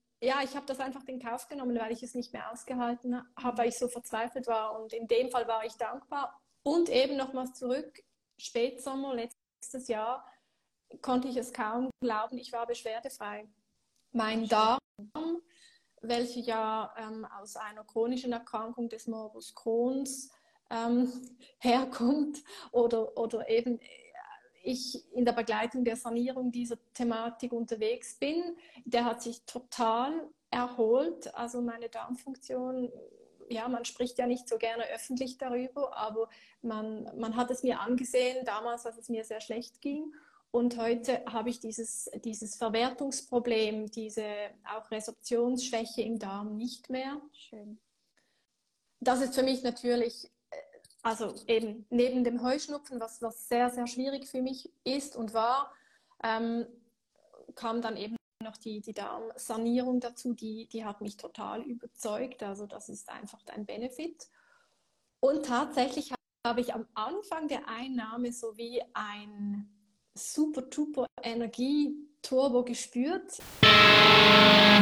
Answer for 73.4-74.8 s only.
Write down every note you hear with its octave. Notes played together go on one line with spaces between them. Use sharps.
G#3 A4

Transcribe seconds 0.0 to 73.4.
ja, ich habe das einfach in Kauf genommen, weil ich es nicht mehr ausgehalten habe, weil ich so verzweifelt war. Und in dem Fall war ich dankbar. Und eben nochmals zurück, Spätsommer letztes Jahr, konnte ich es kaum glauben, ich war beschwerdefrei. Mein Darm, welcher ja ähm, aus einer chronischen Erkrankung des Morbus Crohns ähm, herkommt oder, oder eben ich in der Begleitung der Sanierung dieser Thematik unterwegs bin, der hat sich total erholt. Also meine Darmfunktion, ja, man spricht ja nicht so gerne öffentlich darüber, aber man, man hat es mir angesehen, damals, als es mir sehr schlecht ging. Und heute habe ich dieses, dieses Verwertungsproblem, diese auch Resorptionsschwäche im Darm nicht mehr. Schön. Das ist für mich natürlich, also eben neben dem Heuschnupfen, was, was sehr, sehr schwierig für mich ist und war, ähm, kam dann eben noch die, die Darmsanierung dazu, die, die hat mich total überzeugt. Also das ist einfach ein Benefit. Und tatsächlich habe ich am Anfang der Einnahme so wie ein super duper Energie-Turbo gespürt.